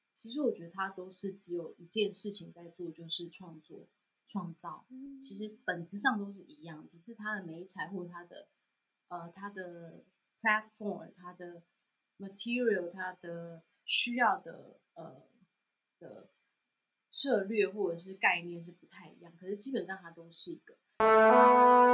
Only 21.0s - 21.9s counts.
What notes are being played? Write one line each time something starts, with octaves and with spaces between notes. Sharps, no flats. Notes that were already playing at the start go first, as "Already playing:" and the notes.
Already playing: A3
B3